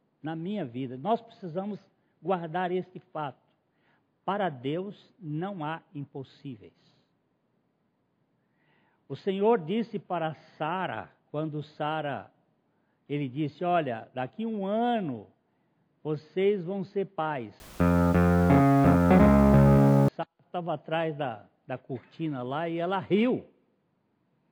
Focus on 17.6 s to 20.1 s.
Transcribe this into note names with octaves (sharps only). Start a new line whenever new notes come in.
F2
F2
C#3
F2
F#3
C#2 G#3
C#3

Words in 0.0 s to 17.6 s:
na minha vida. Nós precisamos guardar este fato. Para Deus não há impossíveis. O Senhor disse para Sara, quando Sara, ele disse: Olha, daqui um ano vocês vão ser pais.